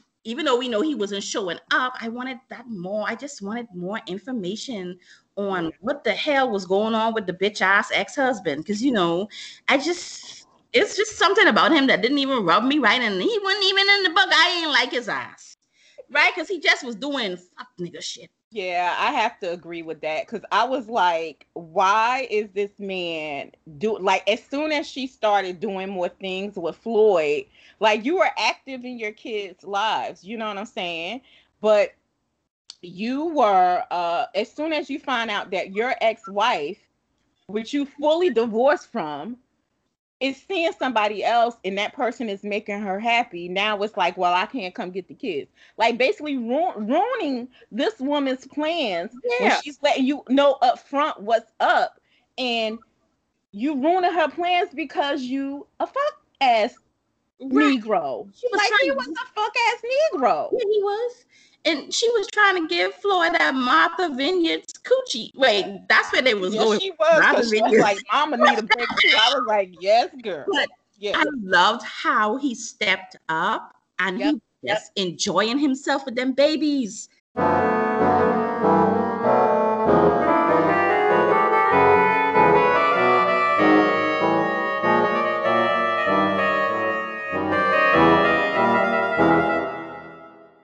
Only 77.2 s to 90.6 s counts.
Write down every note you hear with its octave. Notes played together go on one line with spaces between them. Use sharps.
F#2 D3 F3 A3 B3
F#2 D3 F#3 B3
A#3
A3 B3
A#3
G2 E3 G3 A3
A#3
B2 F#3 A3
A3
E2 C#3 F3 G#3 A#3
A#3
D#4
D4 E4
G2 E3 G3 D#4 F4
F4 G4
F#4 G#4
A2 F3 G#3 B4 C#5
G4 A4
G4 A4
A#4
F#2 C#3 F#3 A4 B4
E2 C#3 F3 G#3 A4 B4
B4 C#5
D5 E5
F5
B2 F#3 D5 E5
D5 E5
G#2 D#3 F#3 C#5 D#5
A2 E3 G3
A#2 F3 G#3 C#5 D#5
C#5 D#5
D5
C#5 D#5
A#2 F#3 D5 E5
D#5
G2 D#3 G3 D5 E5
C#5 D#5
A2 F#3
F#2 D#3 G3
C5 D5
C#5 D#5
E2 C#3 E3 G3 D5 E5
D#5 F5
A#2 G3 E5
F5
E5
F5
E5
F5
E5
E2 C3 E3 G#3 F5
E5
F5
E5